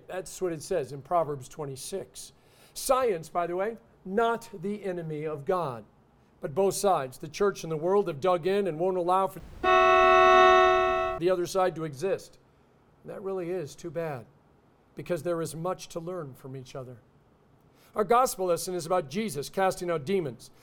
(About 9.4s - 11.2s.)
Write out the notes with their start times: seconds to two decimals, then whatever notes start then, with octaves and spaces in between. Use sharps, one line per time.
9.64 F#4 E5